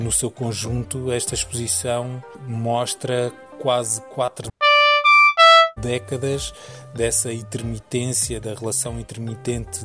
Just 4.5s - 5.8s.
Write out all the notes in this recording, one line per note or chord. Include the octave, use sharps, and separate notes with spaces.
D5
D6
E5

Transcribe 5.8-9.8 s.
décadas dessa intermitência, da relação intermitente